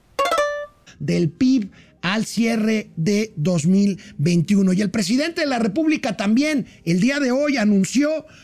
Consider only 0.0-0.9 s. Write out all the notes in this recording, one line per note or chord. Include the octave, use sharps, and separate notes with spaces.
C#5
F5
E5
D5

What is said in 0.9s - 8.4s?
del PIB al cierre de 2021. Y el presidente de la República también el día de hoy anunció